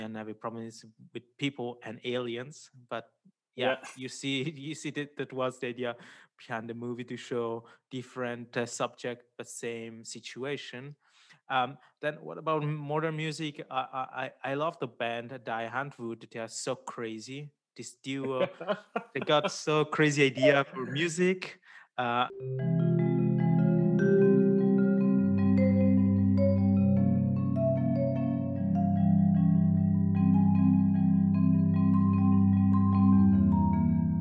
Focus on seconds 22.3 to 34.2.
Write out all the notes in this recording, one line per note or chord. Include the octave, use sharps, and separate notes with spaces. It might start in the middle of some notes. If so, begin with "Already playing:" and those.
Already playing: G4
C3
E3 G#3 C4
C3 F4
E3 G#3 C4
C3
E3 G#3 C4
C#3 F4
G3 C4
C#3 G4
G3 C4
C#3
G3 C4
C#3
G3 C4
G2
G3 C4
G2 C5
G3 C4
G2
G3 C4
G2 C#5
G3 C4
C3
F3 A#3 C#4
C3
F3 A#3 C#4
C3 E5
F3 A#3 C#4
C3 C#5
F3 A#3 C#4
G2
E3 G3 C#4
G2 F5
E3 G3 C#4
G2
E3 G3 C#4
G2
E3 G3 C#4
G2
E3 G3 C4
G2 G#5
E3 G3 C4
G2
E3 G3 C4
G2
E3 G3 C4
G2
G3 C4
G2 C6
G3 C4
G2
G3 C4
G2 C6
G3 C4
E2
C#3 E3 A#3
E2 A#5
C#3 E3 A#3
E2